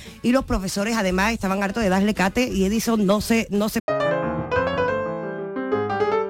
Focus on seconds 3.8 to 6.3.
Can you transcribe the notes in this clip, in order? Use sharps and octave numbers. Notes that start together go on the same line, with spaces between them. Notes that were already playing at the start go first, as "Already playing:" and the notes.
C#3 D#5
D5
E3
C5
D#2
E1
B4
F2 C5
C#5
G1 B4
A3 C5
E3
G3
G3
C4
G#2 G#4
G3 G4
G#4
G3
A4